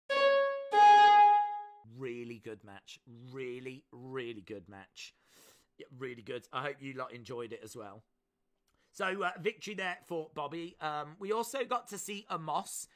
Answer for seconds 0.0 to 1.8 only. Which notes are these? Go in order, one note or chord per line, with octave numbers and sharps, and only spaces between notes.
C#5
G#4